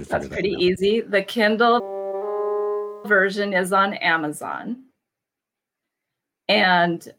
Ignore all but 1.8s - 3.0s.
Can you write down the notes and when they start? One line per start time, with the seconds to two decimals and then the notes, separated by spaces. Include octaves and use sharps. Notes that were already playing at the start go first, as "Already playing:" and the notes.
Already playing: G3
2.14 G3
2.23 G#3